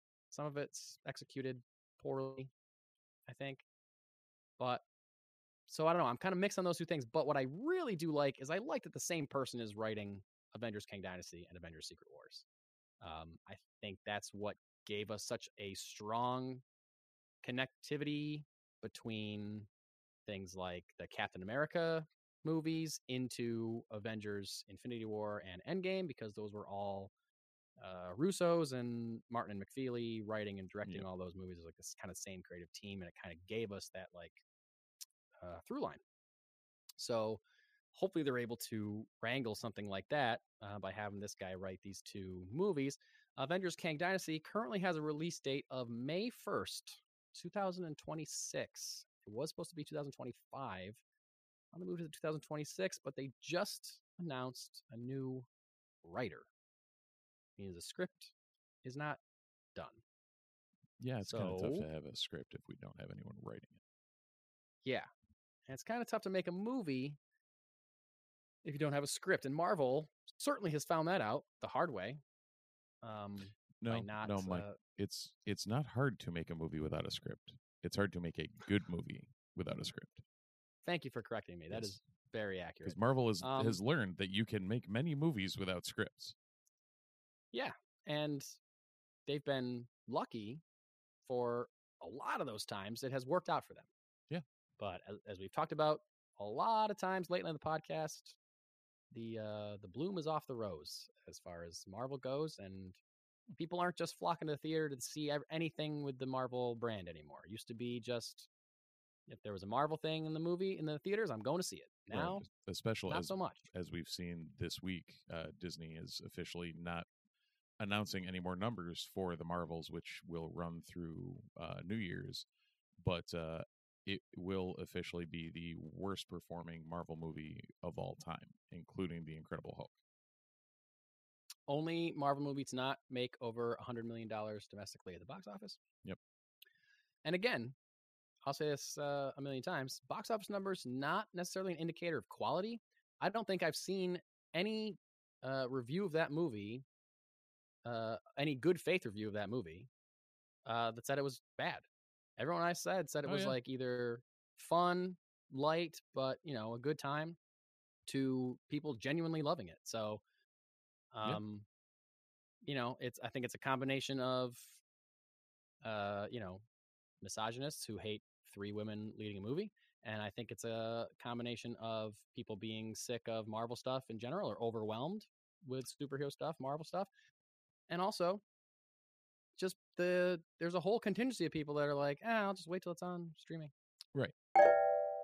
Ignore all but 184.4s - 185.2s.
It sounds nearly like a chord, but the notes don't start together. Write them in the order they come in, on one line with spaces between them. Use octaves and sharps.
G5 D5 E5 B4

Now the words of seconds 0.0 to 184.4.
Some of it's executed poorly, I think. But so I don't know. I'm kind of mixed on those two things. But what I really do like is I like that the same person is writing Avengers Kang Dynasty and Avengers Secret Wars. Um, I think that's what gave us such a strong connectivity between things like the Captain America movies into Avengers Infinity War and Endgame because those were all uh, Russo's and Markus and McFeely writing and directing Yeah. all those movies. Was like this kind of same creative team, and it kind of gave us that like uh, through line. So hopefully they're able to wrangle something like that uh, by having this guy write these two movies. Avengers Kang Dynasty currently has a release date of May 1st, 2026. It was supposed to be 2025. On the move to 2026, but they just announced a new writer. Means the script is not done. Yeah, it's kind of tough to have a script if we don't have anyone writing it. Yeah. And it's kind of tough to make a movie if you don't have a script. And Marvel certainly has found that out the hard way. Um, No, not, no, Mike. uh, it's it's not hard to make a movie without a script. It's hard to make a good movie without a script. thank you for correcting me. That is very accurate. Because Marvel has Um, has learned that you can make many movies without scripts. Yeah, and they've been lucky for a lot of those times it has worked out for them Yeah. but as, as we've talked about a lot of times lately in the podcast the uh the bloom is off the rose as far as marvel goes and people aren't just flocking to the theater to see anything with the marvel brand anymore it used to be just if there was a marvel thing in the movie in the theaters i'm going to see it now es- especially not as so much as we've seen this week, uh, Disney is officially not announcing any more numbers for the Marvels, which will run through uh, New Year's. But uh, it will officially be the worst performing Marvel movie of all time, including The Incredible Hulk. Only Marvel movie to not make over a hundred million dollars domestically at the box office. Yep. And again, I'll say this uh, a million times: box office numbers not necessarily an indicator of quality. I don't think I've seen any uh, review of that movie, uh, any good faith review of that movie, uh, that said it was bad. Everyone I said said it Oh, was yeah. like either fun, light, but you know, a good time, to people genuinely loving it. So, Yeah. um, you know, it's I think it's a combination of, uh, you know, misogynists who hate three women leading a movie, and I think it's a combination of people being sick of Marvel stuff in general or overwhelmed with superhero stuff, Marvel stuff, and also just the there's a whole contingency of people that are like, ah, I'll just wait till it's on streaming, Right.